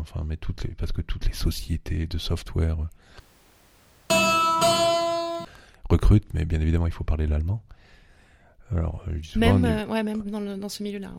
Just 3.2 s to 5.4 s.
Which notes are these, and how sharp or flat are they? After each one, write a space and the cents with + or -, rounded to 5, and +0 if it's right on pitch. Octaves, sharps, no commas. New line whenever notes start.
E4 -10
E4 +40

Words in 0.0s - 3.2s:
Enfin, mais toutes les, parce que toutes les sociétés de software